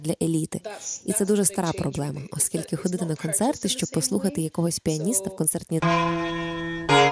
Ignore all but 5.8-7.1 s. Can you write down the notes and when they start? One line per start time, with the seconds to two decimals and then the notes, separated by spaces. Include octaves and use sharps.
5.82 E3
6.89 C#3 G#4 A#4